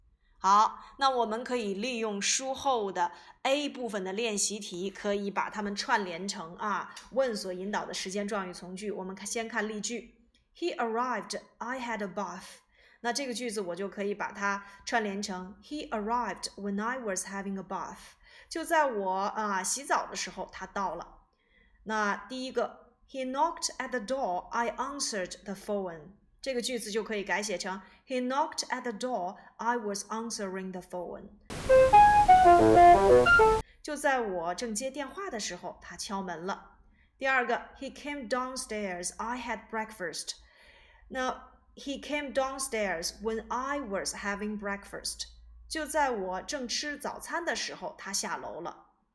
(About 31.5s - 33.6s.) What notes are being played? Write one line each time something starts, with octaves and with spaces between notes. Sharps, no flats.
C5
G#5
F#5
F4
A2
F4
G3
B2
F6
A4